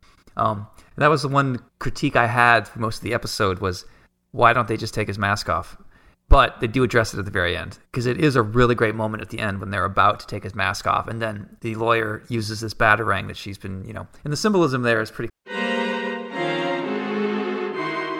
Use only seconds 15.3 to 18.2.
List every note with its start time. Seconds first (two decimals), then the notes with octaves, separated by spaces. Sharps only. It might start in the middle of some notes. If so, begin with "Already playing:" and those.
15.49 G3 G#3 A#3 B4 C5 A#5
16.31 D#3 F3 C4 C#4 F5 A#5
16.84 G#3 C4 F#4 G#4 A4
17.74 D#3 D#4 E4 F#4 C6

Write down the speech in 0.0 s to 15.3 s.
Um, and that was the one critique I had for most of the episode was, why don't they just take his mask off? But they do address it at the very end because it is a really great moment at the end when they're about to take his mask off, and then the lawyer uses this batarang that she's been, you know, and the symbolism there is pretty